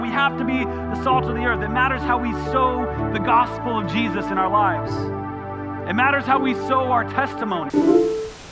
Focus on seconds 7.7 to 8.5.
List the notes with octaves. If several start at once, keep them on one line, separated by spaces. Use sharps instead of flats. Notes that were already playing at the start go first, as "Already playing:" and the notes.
D4
E4
F4
A4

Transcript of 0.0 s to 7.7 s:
We have to be the salt of the earth. It matters how we sow the gospel of Jesus in our lives. It matters how we sow our testimony,